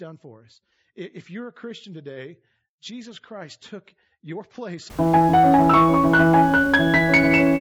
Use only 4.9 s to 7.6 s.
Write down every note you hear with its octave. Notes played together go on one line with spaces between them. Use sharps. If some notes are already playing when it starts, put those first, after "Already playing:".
E3
E3 G#5
E3 F#5
C#4
E3 G#5
E6
E3 C#6
C#4
C#6
E3
F#6
E3
C#4 G#5
C#4
F#6
C#4
G#6
E3
E3 B6
C#4
C#7
E3
C#4 E7